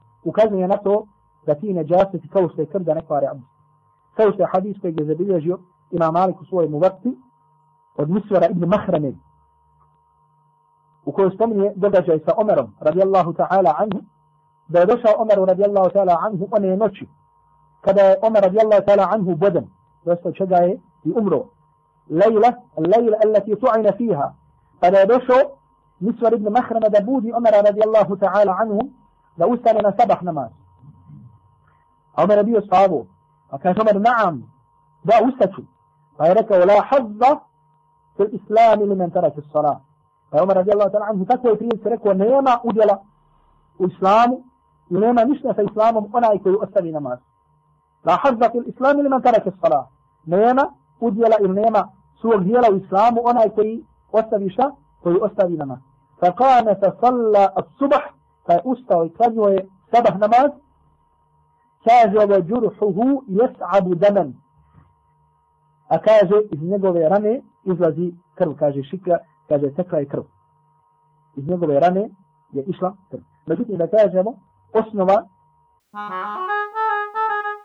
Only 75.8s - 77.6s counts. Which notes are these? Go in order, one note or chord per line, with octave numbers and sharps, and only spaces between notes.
G#3
F#3
G#3
F#4
G#4
A4
G#4
A4
G#4
G#4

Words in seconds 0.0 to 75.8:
ukazuje na to da ti neđasati kao što je krv da ne kvari abdest. Kao što je hadis koji je zabilježio ima Malik u svojemu vrti od Misvara ibn Mahrame u kojoj spominje događaj sa Omerom radijallahu ta'ala anhu da je došao Omer radijallahu ta'ala anhu one noći kada je Omer radijallahu ta'ala anhu bodan dosta čega je i umro lejla, lejla allati tu'ina fiha kada je došao Misvar ibn Mahrama da budi Omer radijallahu ta'ala anhu da ustane na sabah namaz a Omer je bio sahabu a kaže Omer naam da ustaću pa je rekao la hazza islami li men taraki salat pa je Omer radijallahu ta'ala anhu tako je prije rekao nema udjela u islamu i nema ništa sa islamom onaj koji ostavi namaz La hazza fil islami li man tarake salah. Nema udjela ili nema svog dijela u islamu onaj koji ostavi šta? Koji ostavi namaz. I klanio je sabah namaz, kaže ovo džurhuhu jes'abu daman. A kaže iz njegove rane izlazi krv, kaže šikra, kaže tekla je krv. Iz njegove rane je išla krv. Međutim da kažemo, osnova